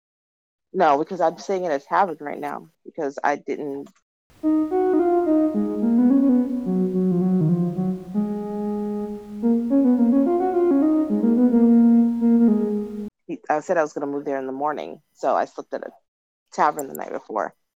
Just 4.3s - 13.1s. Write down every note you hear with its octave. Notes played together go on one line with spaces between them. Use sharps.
D#4
F#4
D#4
F4
D#4
G#3
A#3
B3
C#4
C#4
B3
F#3
F#3
F3
F#3
D#3
F3
F#3
G#3
A#3
C#4
B3
A#3
C#4
F4
F#4
F4
C#4
D#4
G#3
A#3
B3
A#3
A#3
A#3
G#3